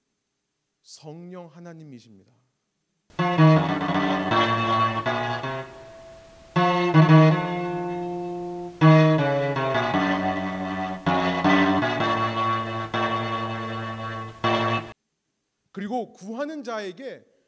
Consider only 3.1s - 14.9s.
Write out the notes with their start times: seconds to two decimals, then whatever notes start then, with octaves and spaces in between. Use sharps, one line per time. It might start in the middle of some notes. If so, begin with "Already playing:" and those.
3.19 F3
3.38 D#3
3.56 F2
3.69 F#2
3.81 F#2
3.88 F2
3.94 F#2
4.31 A2
5.06 A#2
5.43 C3
6.56 F3
6.94 D#3
7.02 F3
7.09 D#3
7.31 F3
8.81 D#3
9.18 C#3
9.56 C3
9.74 A#2
9.94 F#2
11.06 F2
11.44 F#2
11.82 A#2
12.00 A2
12.94 A2
14.44 A2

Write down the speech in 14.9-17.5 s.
그리고 구하는 자에게